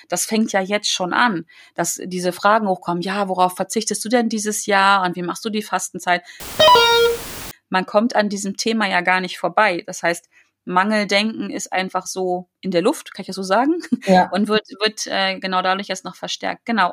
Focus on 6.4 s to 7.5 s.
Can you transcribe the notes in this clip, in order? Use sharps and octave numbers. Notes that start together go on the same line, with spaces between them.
D#5
B5
A#4